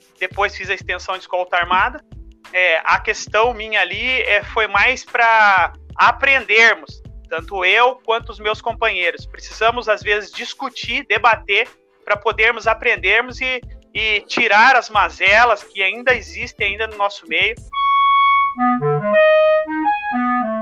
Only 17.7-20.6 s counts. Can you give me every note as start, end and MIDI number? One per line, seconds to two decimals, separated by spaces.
17.74 18.50 85
18.58 18.74 59
18.80 18.94 50
18.99 19.13 56
19.13 19.59 75
19.68 19.83 63
19.85 20.08 80
20.12 20.39 59
20.42 20.60 57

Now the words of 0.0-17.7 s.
depois fiz a extensão de escolta armada. É, a questão minha ali é, foi mais para aprendermos tanto eu quanto os meus companheiros. Precisamos, às vezes, discutir, debater, para podermos aprendermos e, e tirar as mazelas que ainda existem ainda no nosso meio,